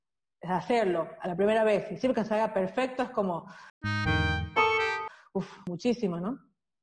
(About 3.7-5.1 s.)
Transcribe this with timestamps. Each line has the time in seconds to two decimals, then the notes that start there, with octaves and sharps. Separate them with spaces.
3.84 G#2 D#4
4.06 E2 G#2 D3 D#3 G5
4.56 A4 A#4 A5 C#6 D#6
4.78 G4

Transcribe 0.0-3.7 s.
hacerlo a la primera vez. Y siempre que se haga perfecto es como,